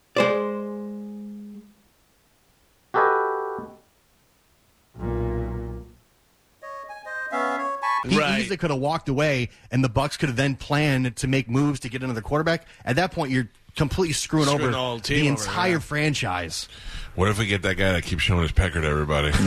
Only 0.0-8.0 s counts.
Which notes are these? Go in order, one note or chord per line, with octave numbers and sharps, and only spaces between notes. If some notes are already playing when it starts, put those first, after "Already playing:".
G#3 C5 D5
F#4 G4 A4 B4 D#5 G#5
B1 A#2
C#5 D#5
G#5
C5 D#5
B3 C#4 E5 F5
C#5
G#5 A5 B5 C#6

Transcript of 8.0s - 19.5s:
he Right. easily could have walked away and the Bucs could have then planned to make moves to get another quarterback. At that point, you're completely screwing, Screwing over the the over, entire yeah. franchise. What if we get that guy that keeps showing his pecker to everybody?